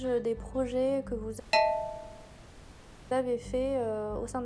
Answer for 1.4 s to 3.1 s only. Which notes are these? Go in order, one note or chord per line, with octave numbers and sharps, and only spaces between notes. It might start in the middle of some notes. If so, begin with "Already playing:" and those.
D#5 E5 A5 D#7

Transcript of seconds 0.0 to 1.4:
des projets que vous